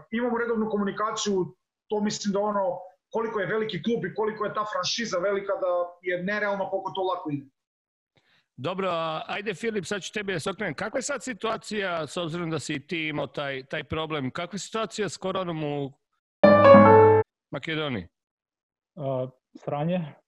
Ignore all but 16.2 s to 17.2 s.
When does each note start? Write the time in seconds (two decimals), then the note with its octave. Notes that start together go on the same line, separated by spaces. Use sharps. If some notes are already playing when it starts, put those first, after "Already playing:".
16.43 G#2 D5
16.64 C#5
16.74 G#2
16.85 A4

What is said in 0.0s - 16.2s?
Imamo redovnu komunikaciju, to mislim da ono koliko je veliki klub i koliko je ta franšiza velika da je nerealno koliko to lako ide. Dobro, ajde Filip, sad ću tebi da se okrenem. Kakva je sad situacija, s obzirom da si ti imao taj, taj problem, kakva je situacija s koronom u